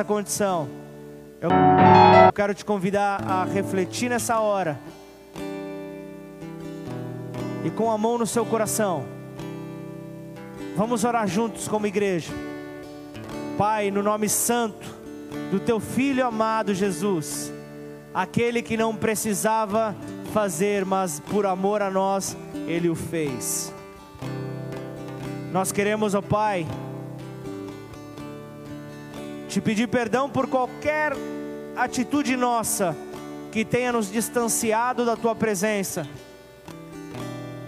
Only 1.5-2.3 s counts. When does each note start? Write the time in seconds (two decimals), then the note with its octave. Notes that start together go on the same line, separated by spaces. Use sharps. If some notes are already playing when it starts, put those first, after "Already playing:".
Already playing: F#2 D3 F#3 F#5
1.78 G#2 F#3
1.85 A5
1.94 G#5
2.04 F#5
2.13 E5